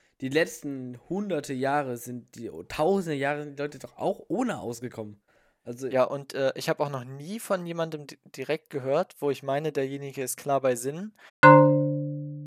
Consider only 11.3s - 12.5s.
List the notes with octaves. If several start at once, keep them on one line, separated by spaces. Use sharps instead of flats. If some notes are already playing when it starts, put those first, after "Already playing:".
D3 D4 C5 A#5 C6